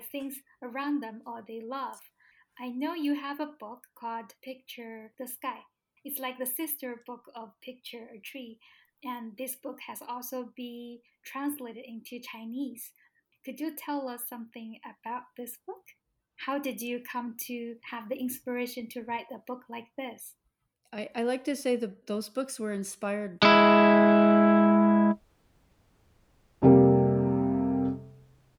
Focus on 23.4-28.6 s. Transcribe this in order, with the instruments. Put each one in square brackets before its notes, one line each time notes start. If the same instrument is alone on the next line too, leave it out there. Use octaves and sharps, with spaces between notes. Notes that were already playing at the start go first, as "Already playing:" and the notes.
[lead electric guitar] G#3 E4
[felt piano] F2 C3 G3 A#3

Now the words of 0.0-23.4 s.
things around them or they love. I know you have a book called Picture the Sky. It's like the sister book of Picture a Tree, and this book has also been translated into Chinese. Could you tell us something about this book? How did you come to have the inspiration to write a book like this? I, I like to say that those books were inspired